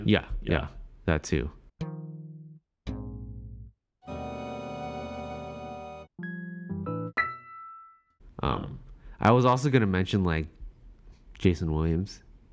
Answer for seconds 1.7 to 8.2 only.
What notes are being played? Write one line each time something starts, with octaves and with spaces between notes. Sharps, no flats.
D#3 F3
A#1 G#2 C4
D#2 B2 G3 A3 C4 F#5 D#6
F3 G3 G#6
F#2 E3 G3
A2 E3 D4 B4 E6
E6 B6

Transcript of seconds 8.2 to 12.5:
um, Um, i was also going to mention like jason williams